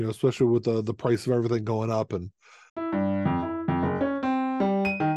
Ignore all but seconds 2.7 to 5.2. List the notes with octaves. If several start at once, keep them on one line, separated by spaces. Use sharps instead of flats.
E4
G2
F2
E4
F2
F#1
C#4
C4
G3
D#7
D#3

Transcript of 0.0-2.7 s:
know, especially with the the price of everything going up and